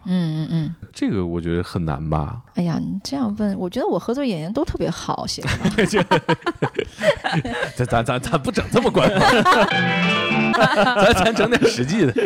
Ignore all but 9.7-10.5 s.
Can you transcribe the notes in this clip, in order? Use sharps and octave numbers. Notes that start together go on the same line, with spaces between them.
B1 F3 B4 C#5 G5
F3 G3 E4 B4
G#2 G4 A4 D5 E5
F4 A4 B4 D5 E5
D2 D3 A3 F4 G5 A5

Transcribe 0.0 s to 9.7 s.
嗯嗯嗯，这个我觉得很难吧？哎呀，你这样问，我觉得我合作演员都特别好，写的。咱咱咱咱不整这么官方，